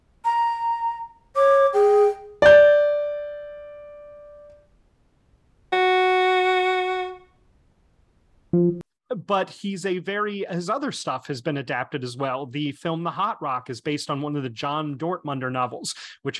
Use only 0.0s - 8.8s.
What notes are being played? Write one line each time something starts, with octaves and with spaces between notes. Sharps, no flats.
A#5
C#5 D6
G#4 G5
D5 G6
F#4
F3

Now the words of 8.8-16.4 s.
but he's a very his other stuff has been adapted as well. The film The Hot Rock is based on one of the John Dortmunder novels, which